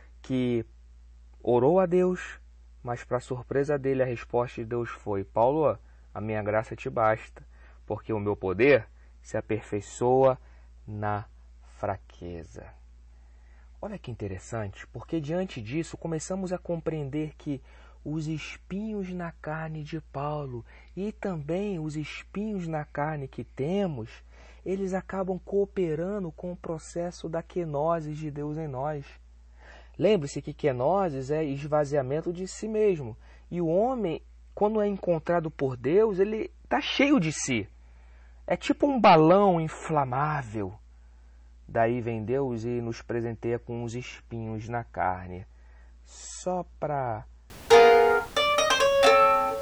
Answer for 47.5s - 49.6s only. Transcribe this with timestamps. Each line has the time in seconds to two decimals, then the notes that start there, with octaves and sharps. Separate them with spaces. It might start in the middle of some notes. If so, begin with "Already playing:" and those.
47.70 B3 D4 F4 G#4 A#4
48.36 D5
48.58 D#5
48.70 C5
48.80 C#5
49.03 C4 F4 A4